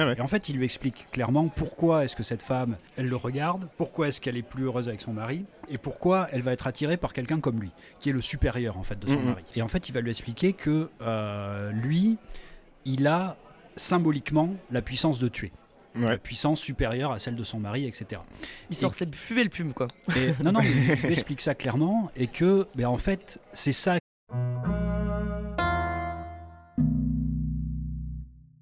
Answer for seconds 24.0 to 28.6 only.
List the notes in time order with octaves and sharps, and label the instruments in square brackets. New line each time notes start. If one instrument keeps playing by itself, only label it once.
[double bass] B2
[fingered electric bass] B1 F3 [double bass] G#3
[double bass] E2 [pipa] F4
[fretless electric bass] B1 D#3 A3 B3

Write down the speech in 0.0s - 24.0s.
Ah ouais. Et en fait, il lui explique clairement pourquoi est-ce que cette femme, elle le regarde, pourquoi est-ce qu'elle est plus heureuse avec son mari, et pourquoi elle va être attirée par quelqu'un comme lui, qui est le supérieur en fait de son Mhm. mari. Et en fait, il va lui expliquer que euh, lui, il a symboliquement la puissance de tuer. La Ouais. puissance supérieure à celle de son mari, etc. Il sort ses plus belles plumes, quoi. Et, non, non, mais il explique ça clairement et que, ben, en fait, c'est ça